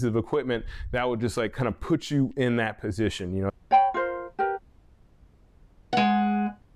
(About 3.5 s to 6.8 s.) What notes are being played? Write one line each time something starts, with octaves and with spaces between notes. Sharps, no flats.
C#5 G5 B5
F4 A#4 C5
G4 A#4 B4
G#3 F#5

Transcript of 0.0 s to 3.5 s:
of equipment that will just like kind of put you in that position, you know,